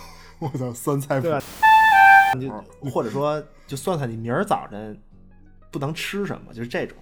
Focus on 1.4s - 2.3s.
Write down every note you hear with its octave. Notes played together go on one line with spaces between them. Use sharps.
A5
G5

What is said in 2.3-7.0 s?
就或者说就算算你明儿早晨不能吃什么，就是这种。